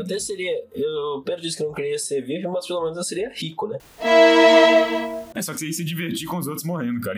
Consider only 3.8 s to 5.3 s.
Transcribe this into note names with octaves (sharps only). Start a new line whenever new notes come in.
A#3 E4 E5